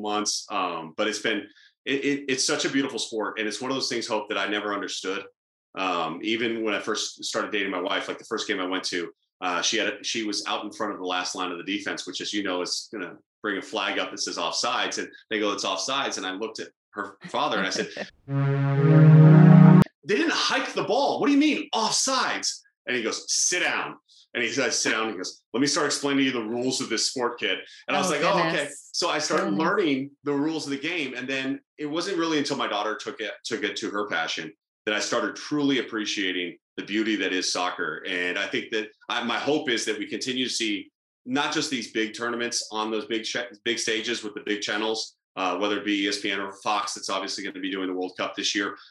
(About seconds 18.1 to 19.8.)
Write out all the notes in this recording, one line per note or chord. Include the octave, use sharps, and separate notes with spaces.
C#3
D#3
C#3 F#3